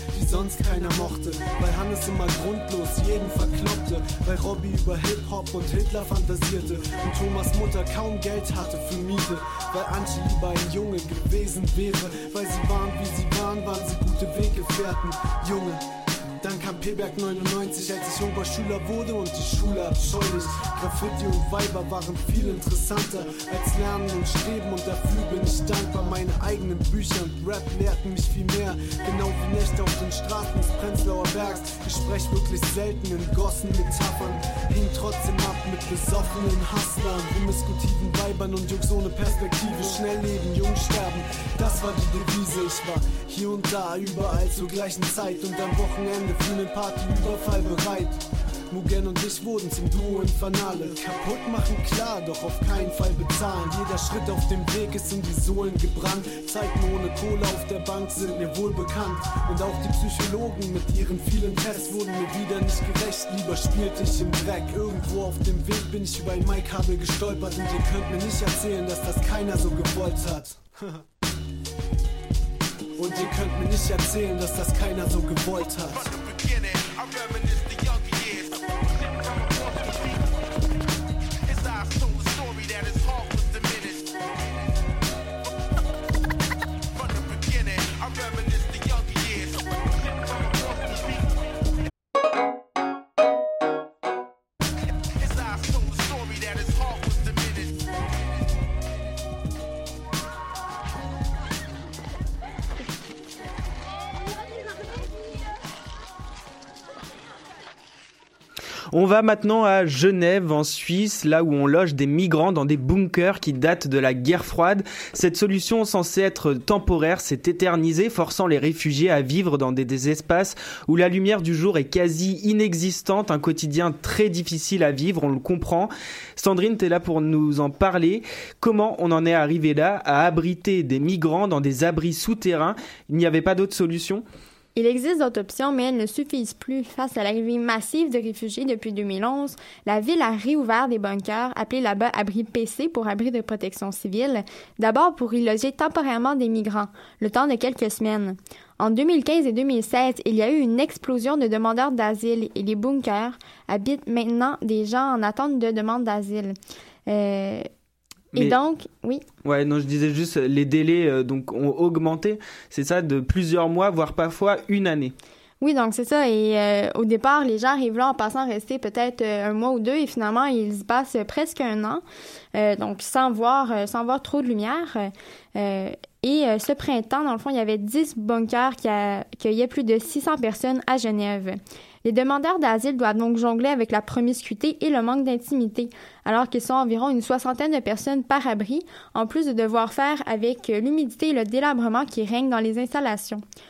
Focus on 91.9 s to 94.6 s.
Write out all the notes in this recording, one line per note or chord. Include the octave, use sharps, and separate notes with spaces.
C#5
D#5
C#3 G#3 B3
C#3 F#3 C#4
C#3 B3 D#5
D#3 F#3 C#4
B2 F#3 B3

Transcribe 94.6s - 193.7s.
On va maintenant à Genève, en Suisse, là où on loge des migrants dans des bunkers qui datent de la guerre froide. Cette solution censée être temporaire s'est éternisée, forçant les réfugiés à vivre dans des, espaces où la lumière du jour est quasi inexistante, un quotidien très difficile à vivre, on le comprend. Sandrine, tu es là pour nous en parler. Comment on en est arrivé là, à abriter des migrants dans des abris souterrains? Il n'y avait pas d'autre solution? Il existe d'autres options, mais elles ne suffisent plus. Face à l'arrivée massive de réfugiés depuis 2011, la ville a réouvert des bunkers, appelés là-bas abris PC pour abris de protection civile, d'abord pour y loger temporairement des migrants, le temps de quelques semaines. En 2015 et 2016, il y a eu une explosion de demandeurs d'asile et les bunkers habitent maintenant des gens en attente de demande d'asile. Euh, et donc, oui. Ouais, non, je disais juste les délais euh, donc ont augmenté, c'est ça, de plusieurs mois, voire parfois une année. Oui, donc c'est ça. Et euh, au départ, les gens arrivent là en passant rester peut-être euh, un mois ou deux, et finalement, ils y passent presque un an, donc sans voir, sans voir trop de lumière. Et ce printemps, dans le fond, il y avait 10 bunkers qui accueillaient plus de 600 personnes à Genève. Les demandeurs d'asile doivent donc jongler avec la promiscuité et le manque d'intimité, alors qu'ils sont environ une soixantaine de personnes par abri, en plus de devoir faire avec l'humidité et le délabrement qui règnent dans les installations.